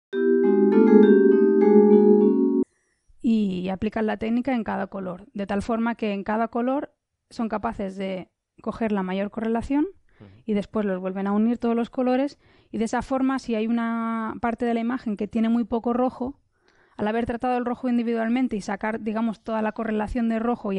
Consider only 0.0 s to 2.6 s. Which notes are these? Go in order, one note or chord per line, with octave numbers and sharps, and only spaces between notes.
B3 E4 G4
G#3 C4 D#4 F#4
A3 B3 D4 F4 A4
G#3 G#4
A#3 C#4 F#4 G4
A3 C4 D#4
G#3 A3 D4 F#4 G#4
A#3 D#4 F#4
A#3 C#4 F#4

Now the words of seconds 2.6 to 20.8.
y aplican la técnica en cada color, de tal forma que en cada color son capaces de coger la mayor correlación y después los vuelven a unir todos los colores y de esa forma si hay una parte de la imagen que tiene muy poco rojo, al haber tratado el rojo individualmente y sacar, digamos, toda la correlación de rojo y